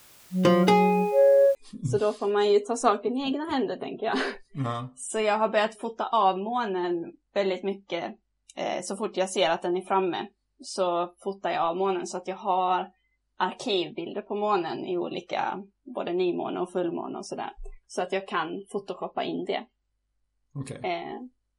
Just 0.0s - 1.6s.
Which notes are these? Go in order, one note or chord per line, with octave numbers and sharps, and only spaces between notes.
F#3
F3
G#4
C#5